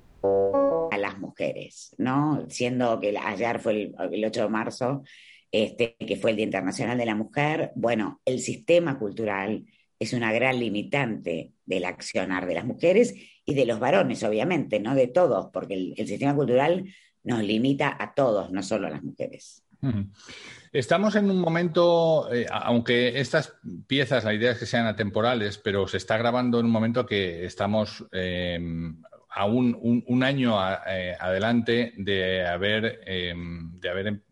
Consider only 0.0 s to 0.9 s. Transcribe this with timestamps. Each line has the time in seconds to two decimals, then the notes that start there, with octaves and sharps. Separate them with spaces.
0.23 G2
0.53 C#4
0.71 E3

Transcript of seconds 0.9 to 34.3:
a las mujeres, ¿no? Siendo que ayer fue el, 8 de marzo, este, que fue el Día Internacional de la Mujer, bueno, el sistema cultural es una gran limitante del accionar de las mujeres y de los varones, obviamente, no de todos, porque el sistema cultural nos limita a todos, no solo a las mujeres. Estamos en un momento, eh, aunque estas piezas, la idea es que sean atemporales, pero se está grabando en un momento que estamos em, a un, año eh, adelante de haber, em, de haber,